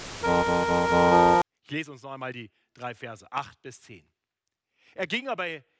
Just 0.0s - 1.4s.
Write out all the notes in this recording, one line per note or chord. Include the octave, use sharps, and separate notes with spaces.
F2 A#4
F2
F2
F2
F3